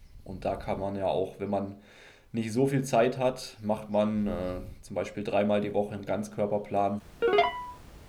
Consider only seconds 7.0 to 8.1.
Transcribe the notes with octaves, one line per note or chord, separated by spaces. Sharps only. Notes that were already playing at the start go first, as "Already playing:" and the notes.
A#4
F#4
G#4
F5
B5